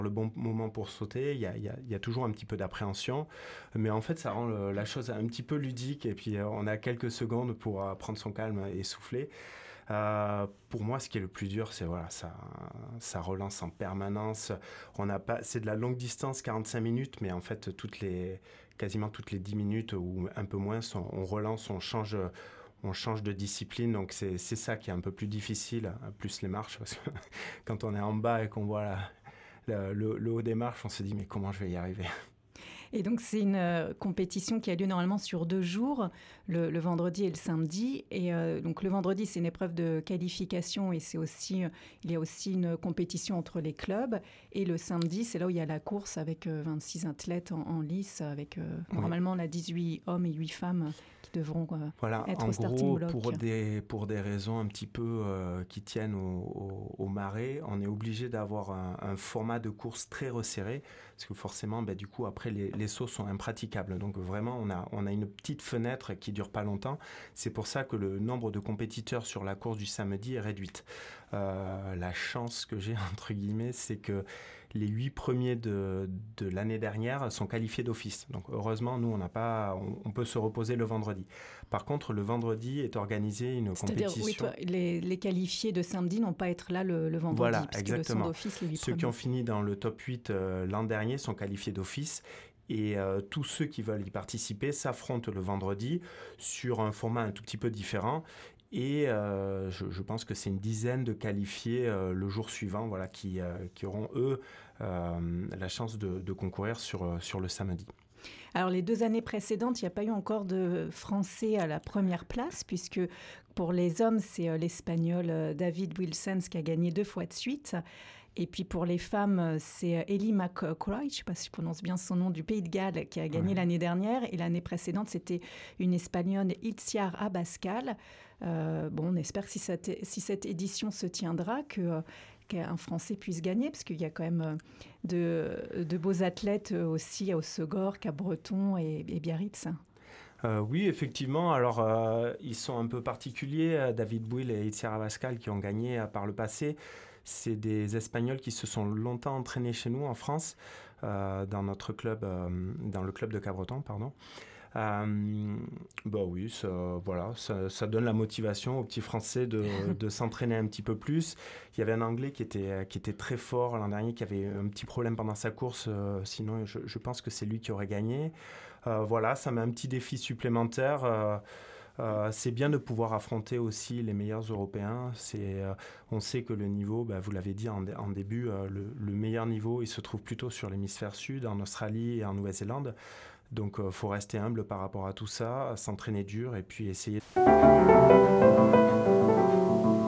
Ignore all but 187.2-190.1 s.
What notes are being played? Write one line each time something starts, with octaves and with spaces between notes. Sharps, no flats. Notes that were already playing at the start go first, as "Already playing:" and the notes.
F#4
D2 G4
D2
G4
F#3
A4
C3
G3 B4
G3
A2 C5
A2
A2 B4
A2
G3
A2
A4
F#3 G4
F#3
A2
A2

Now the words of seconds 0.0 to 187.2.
le bon moment pour sauter. Il y a, il y a, toujours un petit peu d'appréhension, mais en fait ça rend la chose un petit peu ludique et puis on a quelques secondes pour prendre son calme et souffler. Euh, pour moi, ce qui est le plus dur, c'est voilà, ça, ça relance en permanence. On n'a pas, c'est de la longue distance, 45 minutes, mais en fait, toutes les, quasiment toutes les 10 minutes ou un peu moins, on, relance, on change on change de discipline, donc c'est ça qui est un peu plus difficile, plus les marches, quand on est en bas et qu'on voit le, haut des marches, on se dit mais comment je vais y arriver? Et donc c'est une euh, compétition qui a lieu normalement sur deux jours, le, vendredi et le samedi. Et euh, donc le vendredi c'est une épreuve de qualification et c'est aussi il y a aussi une compétition entre les clubs. Et le samedi c'est là où il y a la course avec 26 athlètes en, lice, avec normalement la 18 hommes et 8 femmes qui devront voilà, être en au starting gros, block. Pour des, pour des raisons un petit peu qui tiennent au, au, marais, on est obligé d'avoir un, un, format de course très resserré parce que forcément, bah, du coup, après, les, les, sauts sont impraticables. Donc vraiment, on a, on a une petite fenêtre qui dure pas longtemps. C'est pour ça que le nombre de compétiteurs sur la course du samedi est réduite. Euh, la chance que j'ai, entre guillemets, c'est que les huit premiers de, de l'année dernière sont qualifiés d'office. Donc heureusement, nous, on n'a pas, on, peut se reposer le vendredi. Par contre, le vendredi est organisé une compétition. Oui, toi, les, les, qualifiés de samedi n'ont pas à être là le, le vendredi. Voilà, exactement. Ceux qui ont fini dans le top 8 euh, l'an dernier sont qualifiés d'office et euh, tous ceux qui veulent y participer s'affrontent le vendredi sur un format un tout petit peu différent. Et euh, je, pense que c'est une dizaine de qualifiés le jour suivant voilà, qui, qui auront, eux, la chance de, de concourir sur, sur le samedi. Alors les deux années précédentes, il n'y a pas eu encore de Français à la première place, puisque pour les hommes, c'est l'Espagnol David Wilson qui a gagné deux fois de suite. Et puis pour les femmes, c'est Ellie McCroy, je ne sais pas si je prononce bien son nom, du Pays de Galles, qui a gagné l'année dernière. Et l'année précédente, c'était une Espagnole, Itziar Abascal. Euh, bon, on espère si cette, si cette édition se tiendra, que qu'un Français puisse gagner, parce qu'il y a quand même euh, de, de beaux athlètes aussi à Osegor, à Breton et, et Biarritz. Euh, oui, effectivement. Alors, euh, ils sont un peu particuliers, euh, David Bouil et Itziar Abascal, qui ont gagné par le passé. C'est des Espagnols qui se sont longtemps entraînés chez nous en France, euh, dans notre club, euh, dans le club de Cabreton, pardon. Euh, bah oui, ça, voilà, ça, ça, donne la motivation aux petits Français de, de s'entraîner un petit peu plus. Il y avait un Anglais qui était, qui était très fort l'an dernier, qui avait un petit problème pendant sa course. Euh, sinon, je, je, pense que c'est lui qui aurait gagné. Euh, voilà, ça met un petit défi supplémentaire. Euh, c'est bien de pouvoir affronter aussi les meilleurs Européens. Euh, on sait que le niveau, bah, vous l'avez dit en, début, euh, le, le, meilleur niveau, il se trouve plutôt sur l'hémisphère sud, en Australie et en Nouvelle-Zélande. Donc, il faut rester humble par rapport à tout ça, s'entraîner dur et puis essayer